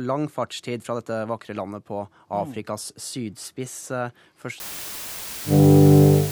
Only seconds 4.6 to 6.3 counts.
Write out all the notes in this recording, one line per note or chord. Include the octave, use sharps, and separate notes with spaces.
G2 D3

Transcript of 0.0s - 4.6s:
har lang fartstid fra dette vakre landet på Afrikas sydspiss. Først